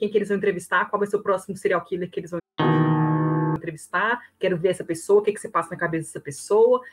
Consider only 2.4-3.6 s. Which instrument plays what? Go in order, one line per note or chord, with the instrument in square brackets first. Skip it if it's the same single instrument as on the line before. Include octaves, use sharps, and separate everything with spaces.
[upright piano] E2 B2 A#3 [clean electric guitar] D#3